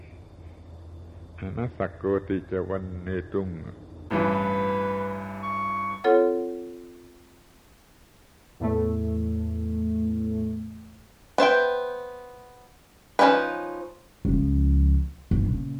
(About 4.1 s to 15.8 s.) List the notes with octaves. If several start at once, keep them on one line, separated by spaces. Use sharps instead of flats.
A1 G2 E3 B4
C#6
C4 F4 A4 C#5 F#5
E2 A2 A3
B3 C5 E5 G5
F3 G3 C#4 D#4 B4
C#2 F3
G1
A#2 C#3